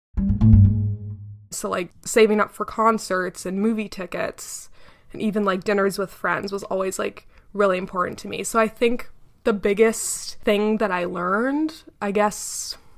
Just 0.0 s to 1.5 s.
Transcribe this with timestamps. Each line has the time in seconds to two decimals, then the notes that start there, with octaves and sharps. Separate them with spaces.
0.17 G3
0.29 G#2
0.41 A2
0.53 G2
0.65 G#2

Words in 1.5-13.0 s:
So like saving up for concerts and movie tickets and even like dinners with friends was always like really important to me. So I think the biggest thing that I learned, I guess,